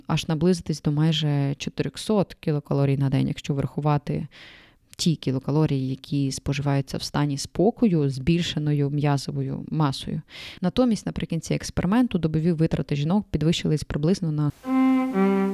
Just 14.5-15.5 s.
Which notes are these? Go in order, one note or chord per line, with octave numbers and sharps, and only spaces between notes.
C4
G3